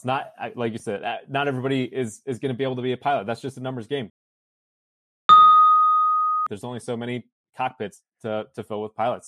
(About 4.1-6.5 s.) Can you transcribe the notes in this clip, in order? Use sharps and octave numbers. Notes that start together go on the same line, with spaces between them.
D#6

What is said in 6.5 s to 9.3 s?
There's only so many cockpits to to fill with pilots.